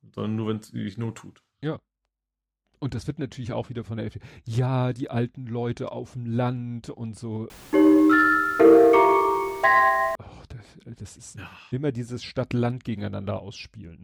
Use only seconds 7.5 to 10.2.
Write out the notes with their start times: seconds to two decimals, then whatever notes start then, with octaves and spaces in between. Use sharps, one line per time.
7.73 D#4 G4 C#5
8.10 E6 F6 A6
8.59 E4 G4 A4 A#4 E5 F5
8.93 F4 G4 A#5 C#6 D6 C#7
9.63 E5 G5 C6 G#6 A#6 B6